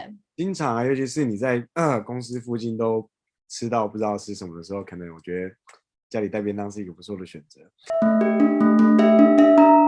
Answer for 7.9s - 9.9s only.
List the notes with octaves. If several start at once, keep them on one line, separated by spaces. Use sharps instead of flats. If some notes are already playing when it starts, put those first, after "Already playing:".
Already playing: E5
A3
G4
D4
A3
A3
G4 E5
D4
D4 E5
D4 A#5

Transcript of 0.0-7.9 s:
经常啊，尤其是你在呃公司附近都吃到不知道吃什么的时候，可能我觉得家里带便当是一个不错的选择。